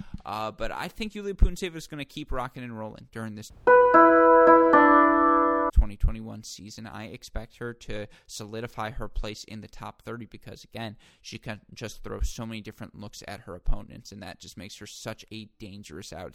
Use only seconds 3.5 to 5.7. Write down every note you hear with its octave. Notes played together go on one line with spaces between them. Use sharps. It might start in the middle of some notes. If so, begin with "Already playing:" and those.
B4
E4
E4
D4